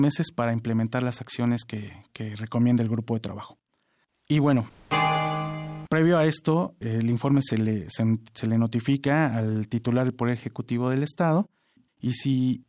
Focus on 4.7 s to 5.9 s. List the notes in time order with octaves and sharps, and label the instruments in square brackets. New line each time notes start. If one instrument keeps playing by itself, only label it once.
[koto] D#3 G#3 G#4 D5 F#5